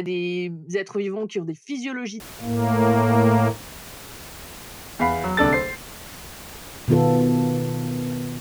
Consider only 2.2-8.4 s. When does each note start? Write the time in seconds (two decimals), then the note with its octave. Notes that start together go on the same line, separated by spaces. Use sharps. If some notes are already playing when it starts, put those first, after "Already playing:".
2.41 A2 A#3
4.99 E2 F5 B5 C7
5.24 F#3
5.37 D1 C2 D4 A4 A6
5.53 C5 C7
6.88 B2 D#3 B3 F4 A4